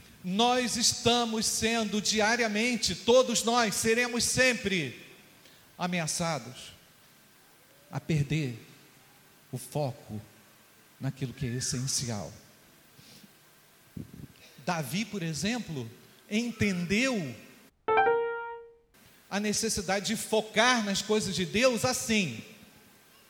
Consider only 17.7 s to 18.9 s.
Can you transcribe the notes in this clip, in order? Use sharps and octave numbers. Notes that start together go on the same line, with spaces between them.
A4
G5
A#4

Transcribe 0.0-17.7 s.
nós estamos sendo diariamente, todos nós seremos sempre ameaçados a perder o foco naquilo que é essencial. Davi, por exemplo, entendeu